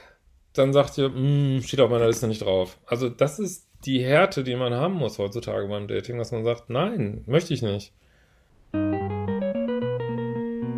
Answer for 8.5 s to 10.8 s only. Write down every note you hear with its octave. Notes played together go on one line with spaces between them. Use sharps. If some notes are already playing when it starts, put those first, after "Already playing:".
G2 D#4
G4
G2
G#4
G3 A#4
C#5
A#3 C#5
B4
B2 B4
A#4
A#3
A#4
A#3
B2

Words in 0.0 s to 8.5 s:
dann sagt ihr, hm, steht auf meiner Liste nicht drauf. Also das ist die Härte, die man haben muss heutzutage beim Dating, dass man sagt, nein, möchte ich nicht.